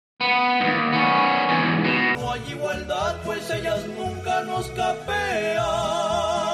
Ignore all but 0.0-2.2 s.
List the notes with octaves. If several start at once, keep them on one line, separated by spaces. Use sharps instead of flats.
B3
D#2 G#2
B3 C#4
E2 G#2
B2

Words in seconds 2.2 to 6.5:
No hay igualdad, pues ellas nunca nos capean.